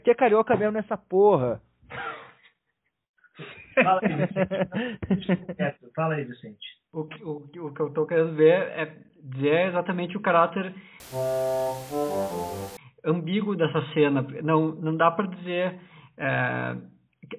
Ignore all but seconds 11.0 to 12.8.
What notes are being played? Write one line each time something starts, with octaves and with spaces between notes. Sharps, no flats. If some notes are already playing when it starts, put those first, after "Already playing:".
C3
D3
G2 G3
F2 F3
G2 G3